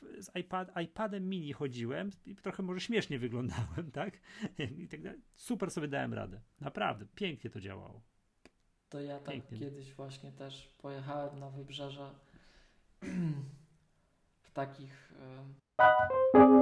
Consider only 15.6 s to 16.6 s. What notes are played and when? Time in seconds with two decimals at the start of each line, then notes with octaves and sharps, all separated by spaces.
15.79 D#5 F#5 B5 F#6
16.10 C5
16.34 C4 G#4 D5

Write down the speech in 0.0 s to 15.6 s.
z iPad, iPadem mini chodziłem i trochę może śmiesznie wyglądałem, tak? I tak dalej. Super sobie dałem radę. Naprawdę, pięknie to działało. To ja tam pięknie. kiedyś właśnie też pojechałem na wybrzeże w takich e,